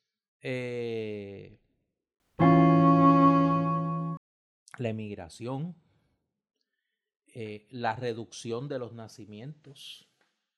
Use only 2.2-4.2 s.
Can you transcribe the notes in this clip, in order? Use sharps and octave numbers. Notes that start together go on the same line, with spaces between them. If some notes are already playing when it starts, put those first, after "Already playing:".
E3 C#4 F4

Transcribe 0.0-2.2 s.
Eh,